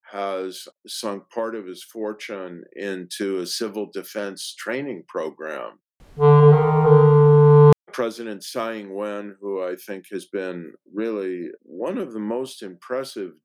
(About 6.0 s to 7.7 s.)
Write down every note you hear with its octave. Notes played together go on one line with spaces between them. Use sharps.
D3
D3
D#3
D3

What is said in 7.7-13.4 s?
President Tsai Ing wen, who I think has been really one of the most impressive